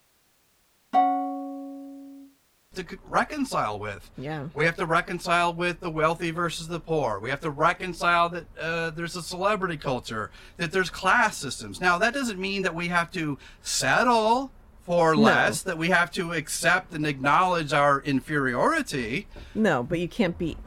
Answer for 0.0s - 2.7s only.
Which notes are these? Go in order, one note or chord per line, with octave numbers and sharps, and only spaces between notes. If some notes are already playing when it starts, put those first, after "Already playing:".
C#4 F#5